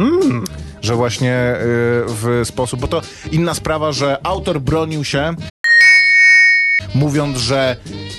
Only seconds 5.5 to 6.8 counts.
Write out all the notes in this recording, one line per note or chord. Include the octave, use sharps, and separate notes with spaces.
A#6
C#7